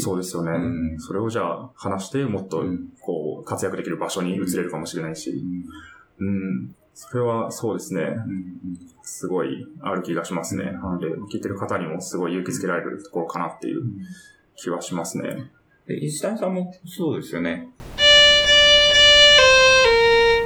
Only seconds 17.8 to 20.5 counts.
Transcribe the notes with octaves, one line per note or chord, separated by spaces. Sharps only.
D5
D5
D5
C5
A#4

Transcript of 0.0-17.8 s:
そうですよね、うん。それをじゃあ話して、もっとうん。こう活躍できる場所に移れるかもしれないし、うんうん、それはそうですね。うんすごいある気がしますね。なので、聞いてる方にもすごい勇気づけられるところかなっていう気はしますね。で、石谷さんもそうですよね。